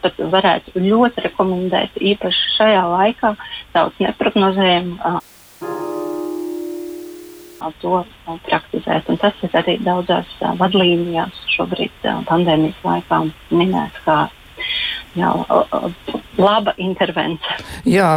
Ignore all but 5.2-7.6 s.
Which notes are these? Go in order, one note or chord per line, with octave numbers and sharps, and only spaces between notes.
D#4 F4 G4 G#4 D5